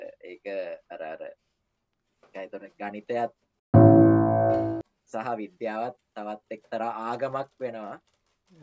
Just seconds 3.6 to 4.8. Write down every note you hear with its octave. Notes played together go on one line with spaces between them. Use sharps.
A1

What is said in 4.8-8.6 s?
සහ විද්‍යාවත් තවත් එක්තර ආගමක් වෙනවා.